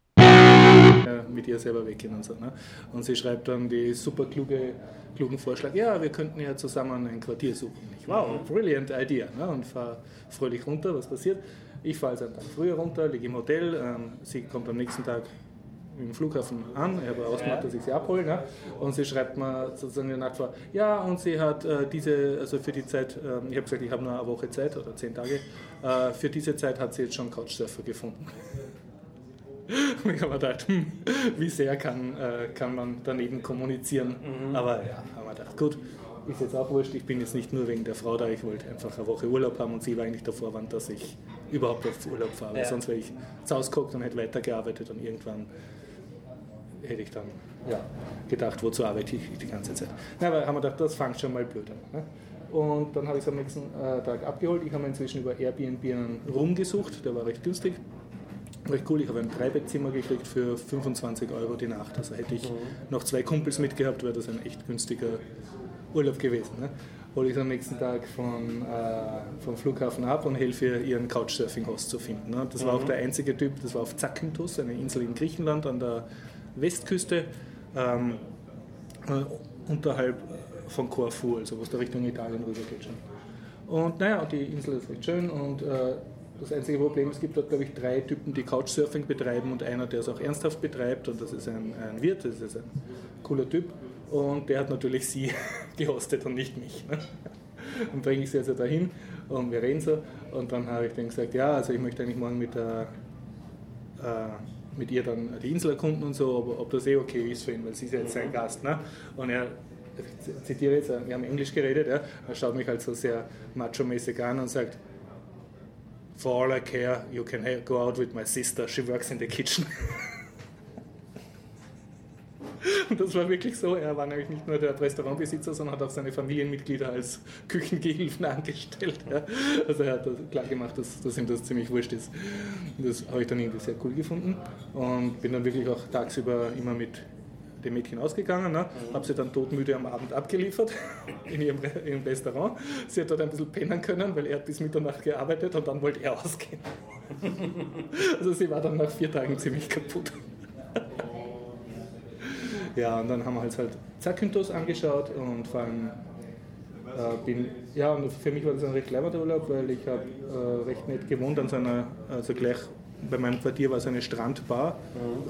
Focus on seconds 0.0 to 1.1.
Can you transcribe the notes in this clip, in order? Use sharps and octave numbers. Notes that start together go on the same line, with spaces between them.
B1 F#4